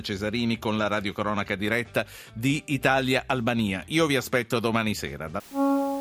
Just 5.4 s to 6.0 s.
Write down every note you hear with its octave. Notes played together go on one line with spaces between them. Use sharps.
C#4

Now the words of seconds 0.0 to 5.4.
Cesarini con la radiocronaca diretta di Italia-Albania. Io vi aspetto domani sera. Da